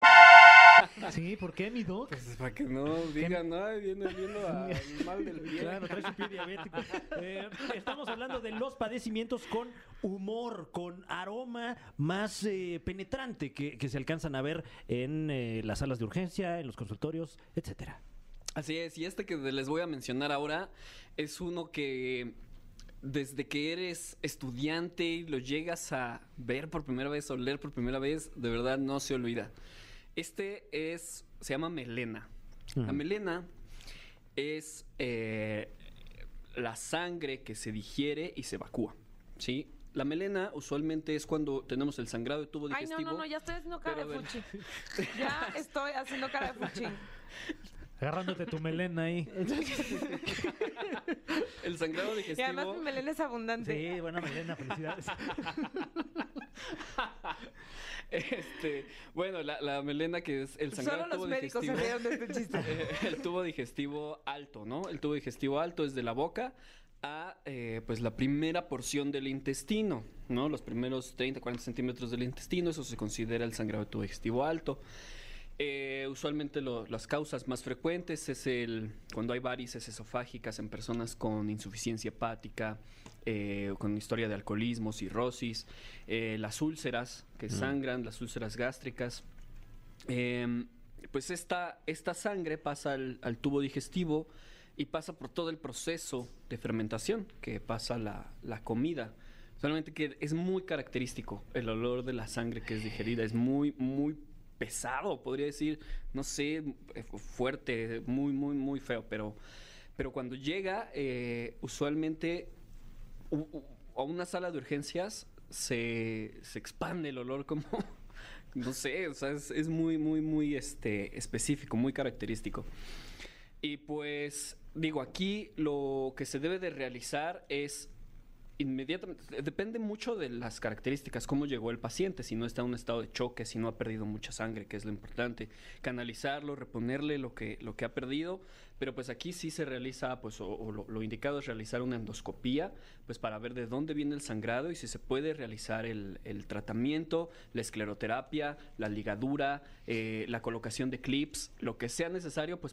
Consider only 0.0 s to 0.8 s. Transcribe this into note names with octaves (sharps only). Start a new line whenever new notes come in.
F5 F#5 A5 A#5 C6